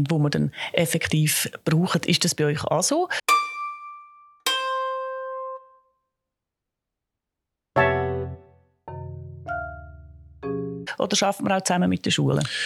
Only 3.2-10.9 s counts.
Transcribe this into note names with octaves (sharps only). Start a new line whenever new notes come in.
D6
C5
F2 C3 B3 G4 C#5 E5 F#5 A5
F#2 C3 D#3
D2 E5 F5 F6 F#6
B2 F3 C#4 G4 G#4